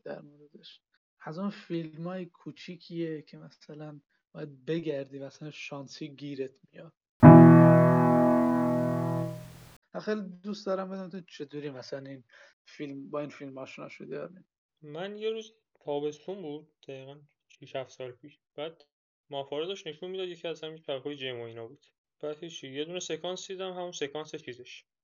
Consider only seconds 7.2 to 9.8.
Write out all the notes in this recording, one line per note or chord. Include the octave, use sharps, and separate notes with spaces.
B2 E3